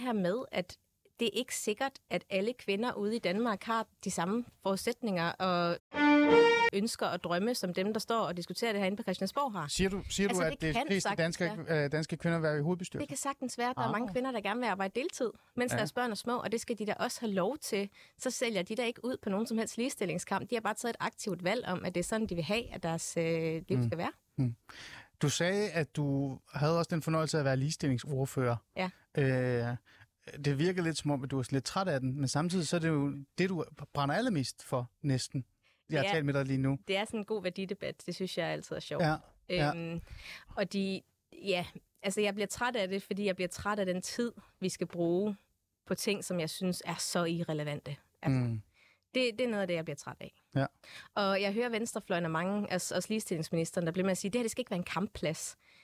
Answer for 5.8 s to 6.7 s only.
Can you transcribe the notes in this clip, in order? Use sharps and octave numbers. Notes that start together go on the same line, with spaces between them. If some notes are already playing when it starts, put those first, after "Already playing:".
D4
A#4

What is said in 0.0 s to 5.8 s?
her med, at det er ikke sikkert, at alle kvinder ude i Danmark har de samme forudsætninger og